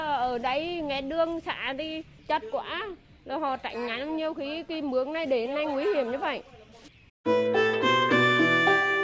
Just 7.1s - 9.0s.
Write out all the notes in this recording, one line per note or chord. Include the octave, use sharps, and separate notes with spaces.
A2 B4
G4 A4
B2 C5
B2 D5
E3
G4